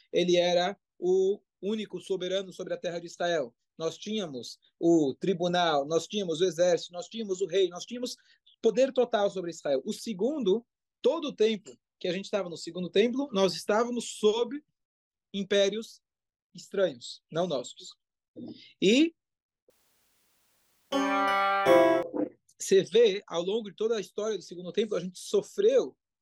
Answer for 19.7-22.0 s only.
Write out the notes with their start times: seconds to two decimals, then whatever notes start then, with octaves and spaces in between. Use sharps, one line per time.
20.92 G3 C#4
21.28 F#5
21.66 C3 F3 E4 C#6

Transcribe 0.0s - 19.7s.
Ele era o único soberano sobre a terra de Israel. Nós tínhamos o tribunal, nós tínhamos o exército, nós tínhamos o rei, nós tínhamos poder total sobre Israel. O segundo, todo o tempo que a gente estava no segundo templo, nós estávamos sob impérios estranhos, não nossos. E